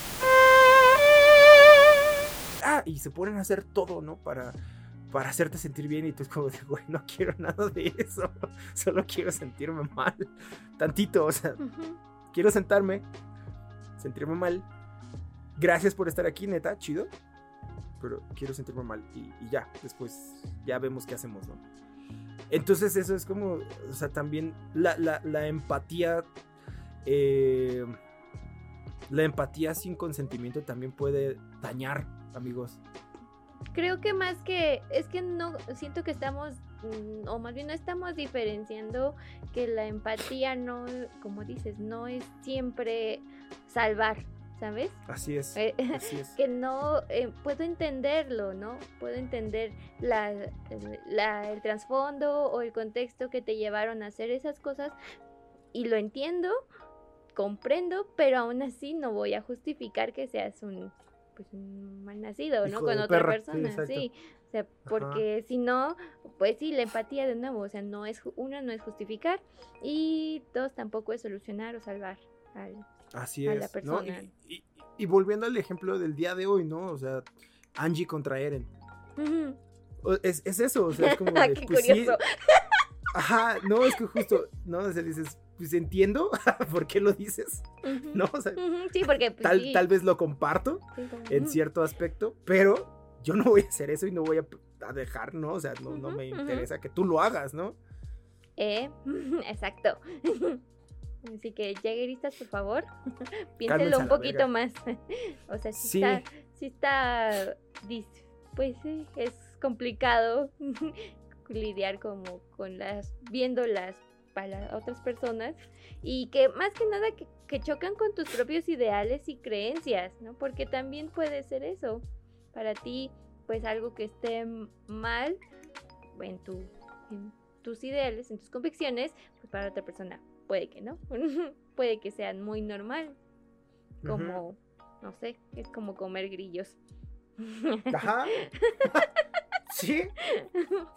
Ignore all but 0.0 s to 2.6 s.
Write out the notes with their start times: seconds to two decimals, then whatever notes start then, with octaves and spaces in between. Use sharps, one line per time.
0.24 C5
0.98 D5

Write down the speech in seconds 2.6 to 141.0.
Ah, y se ponen a hacer todo, ¿no? Para, para hacerte sentir bien y tú es como de, güey, no quiero nada de eso, solo quiero sentirme mal, tantito, o sea, quiero sentarme, sentirme mal, gracias por estar aquí, neta, chido, pero quiero sentirme mal y, ya, después ya vemos qué hacemos, ¿no? Entonces eso es como, o sea, también la, la empatía, eh, la empatía sin consentimiento también puede dañar, amigos creo que más que es que no siento que estamos mm, o más bien no estamos diferenciando que la empatía no como dices no es siempre salvar ¿sabes? Así es. Eh, así es. que no eh, puedo entenderlo, ¿no? Puedo entender la, la, el trasfondo o el contexto que te llevaron a hacer esas cosas y lo entiendo, comprendo, pero aún así no voy a justificar que seas un pues mal nacido, ¿no? Con otra persona, sí, O sea, porque si no, pues sí, la empatía de nuevo, o sea, no es, uno no es justificar y dos tampoco es solucionar o salvar al, Así a la persona. Y, volviendo al ejemplo del día de hoy, ¿no? O sea, Angie contra Eren. es, eso, o sea, es como de, Qué pues curioso. Ajá, no, es que justo, ¿no? O sea, dices, pues entiendo por qué lo dices, ¿no? O sea, sí, porque pues, tal, tal vez lo comparto en cierto aspecto, pero yo no voy a hacer eso y no voy a, dejar, ¿no? O sea, no, no me interesa que tú lo hagas, ¿no? Eh, exacto. Así que, Jagueristas, por favor, piénselo un poquito más. o sea, si está, si está, pues sí, es complicado lidiar como con las, viendo las para otras personas y que más que nada que, chocan con tus propios ideales y creencias, ¿no? Porque también puede ser eso. Para ti, pues algo que esté mal en, tu, en tus ideales, en tus convicciones, pues para otra persona puede que no. puede que sean muy normal. Como, no sé, es como comer grillos. Ajá. sí.